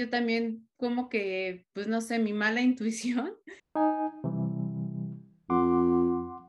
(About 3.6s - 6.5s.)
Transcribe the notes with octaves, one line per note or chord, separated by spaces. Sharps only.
D#4 G#5
C3 E3 G3
F2 F#5 C6 D6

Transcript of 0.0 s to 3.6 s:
Yo también como que, pues no sé, mi mala intuición